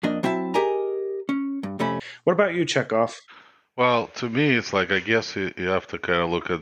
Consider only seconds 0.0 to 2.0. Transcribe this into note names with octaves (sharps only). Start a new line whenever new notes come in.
F2 A#3 D4 D#5
F#3 C4 E4 E5 A5
G4 G#4 A#4 D#5 G#5 A#5
C#4
G2
F2 C3 A3 C#4 B5